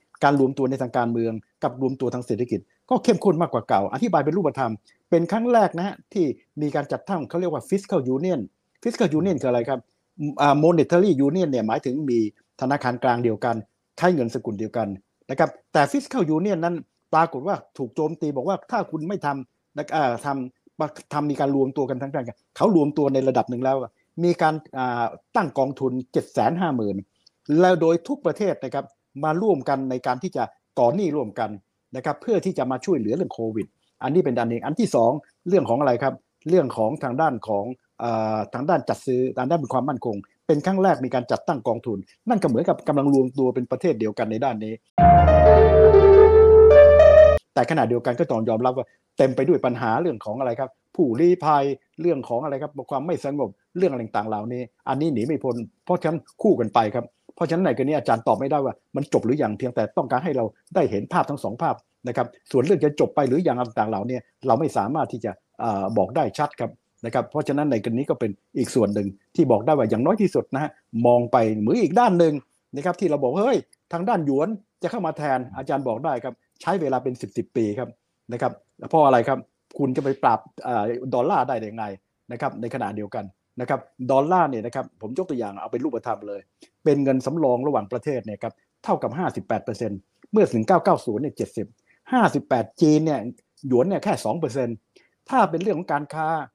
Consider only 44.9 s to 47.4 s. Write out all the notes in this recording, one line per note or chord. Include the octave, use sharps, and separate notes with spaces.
D#2 D3 F3 F5
F5
D#5
A4
G4
A4
G4
A4
A4
D5
D#5
D#5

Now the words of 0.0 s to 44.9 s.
การรวมตัวในทางการเมือง กับรวมตัวทางเศรษฐกิจ ก็เข้มข้นมากกว่าเก่า อธิบายเป็นรูปธรรมเป็นครั้งแรกนะฮะที่ มีการจัดตั้งเขาเรียกว่า fiscal union fiscal union คืออะไรครับ monetary union เนี่ยหมายถึงมี ธนาคารกลางเดียวกันใช้เงินสกุลเดียวกัน นะครับแต่ fiscal union นั้น ปรากฏว่าถูกโจมตีบอกว่าถ้าคุณไม่ทำนะทำทำมีการรวมตัวกันทั้งกันเขารวมตัวในระดับหนึ่งแล้วมีการ ตั้งกองทุน 7 5 0 0 0 0แล้วโดยทุกประเทศนะครับ มาร่วมกันในการที่จะก่อหนี้ร่วมกันนะครับเพื่อที่จะมาช่วยเหลือเรื่องโควิด อันนี้เป็นอันหนึ่งอันที่ 2 เรื่องของอะไรครับ เรื่องของทางด้านของทางด้านจัดซื้อทางด้านเป็นความมั่นคงเป็นครั้งแรกมีการจัดตั้งกองทุนนั่นก็เหมือนกับกำลังรวมตัวเป็นประเทศเดียวกันในด้านนี้